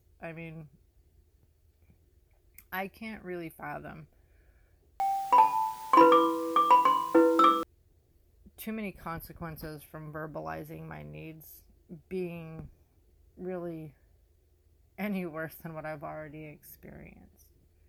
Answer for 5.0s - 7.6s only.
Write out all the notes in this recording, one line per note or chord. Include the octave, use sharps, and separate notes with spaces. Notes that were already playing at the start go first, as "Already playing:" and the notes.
Already playing: G5
B5
A5
C6
E4 B4 B5
D6
D6
B5
C6
E4 B4
E6
D6